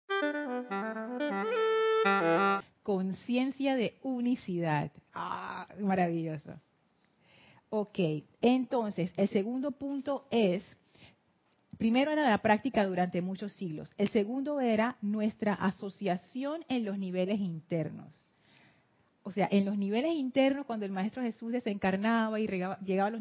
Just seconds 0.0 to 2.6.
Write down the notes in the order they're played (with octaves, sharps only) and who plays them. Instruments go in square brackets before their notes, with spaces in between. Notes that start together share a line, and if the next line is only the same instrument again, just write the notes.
[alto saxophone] G4
D4
D4
B3
G3
A3
A3
B3
D4
G3
A4
B4
A4
G3
E3
G3